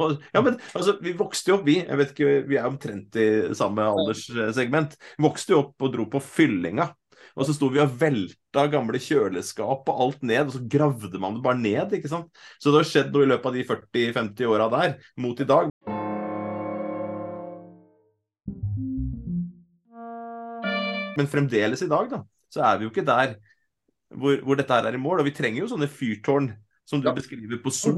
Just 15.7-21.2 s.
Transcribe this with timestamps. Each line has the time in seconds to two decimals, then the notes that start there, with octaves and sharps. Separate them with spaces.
15.87 G#2 F3 D#4 A4 C#5
18.48 G3
18.63 G#2
18.77 C4
18.97 B1
19.13 A#3
19.27 F3
19.88 A#3
20.64 G3 D5 D6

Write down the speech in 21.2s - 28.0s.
men fremdeles i dag, da, så er vi jo ikke der hvor, hvor, dette her er i mål. Og vi trenger jo sånne fyrtårn som du ja. beskriver på Sol.